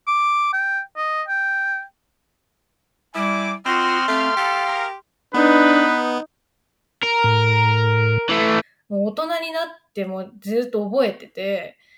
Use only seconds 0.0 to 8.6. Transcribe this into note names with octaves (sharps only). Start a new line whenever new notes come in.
D6
G5
D#5
G5
G3 C4 E4 G#5 D6
C4 F4 F#4 D#5 C6 F6
A3 C4 F4 G4 F5
G4 A4 F5
G#4 A#4
B3 D4 D#4 B4
A#4
A2
E3 A3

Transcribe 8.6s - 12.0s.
もう大人になってもずっと覚えてて、